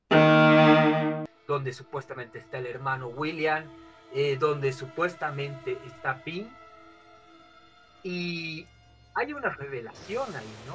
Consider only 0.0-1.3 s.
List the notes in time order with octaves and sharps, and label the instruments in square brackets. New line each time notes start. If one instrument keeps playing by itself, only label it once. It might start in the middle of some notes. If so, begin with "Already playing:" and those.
[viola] D#3 A#3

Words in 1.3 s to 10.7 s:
donde supuestamente está el hermano William, eh, donde supuestamente está Pin, y hay una revelación ahí, ¿no?